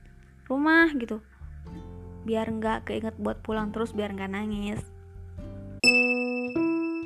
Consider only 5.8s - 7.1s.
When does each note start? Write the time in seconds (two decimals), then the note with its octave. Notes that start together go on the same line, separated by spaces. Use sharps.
5.84 B3 E7
6.56 E4